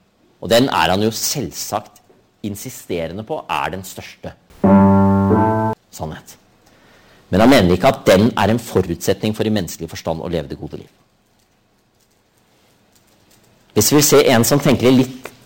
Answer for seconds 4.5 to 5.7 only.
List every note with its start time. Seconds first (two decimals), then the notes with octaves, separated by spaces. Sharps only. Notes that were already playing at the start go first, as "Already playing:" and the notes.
4.64 G2 G3
5.30 A2 A3